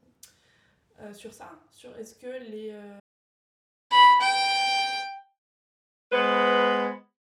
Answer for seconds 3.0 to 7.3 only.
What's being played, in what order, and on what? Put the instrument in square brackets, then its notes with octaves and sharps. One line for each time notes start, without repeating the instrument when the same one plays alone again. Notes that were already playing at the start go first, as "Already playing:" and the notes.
[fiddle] B5
G5
[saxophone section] G#3 B3 B4 C5